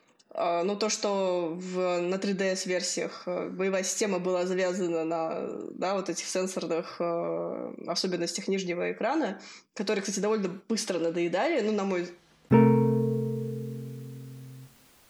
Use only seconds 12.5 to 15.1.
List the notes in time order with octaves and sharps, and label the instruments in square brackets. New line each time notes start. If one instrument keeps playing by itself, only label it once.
[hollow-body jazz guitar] C3 A3 A#4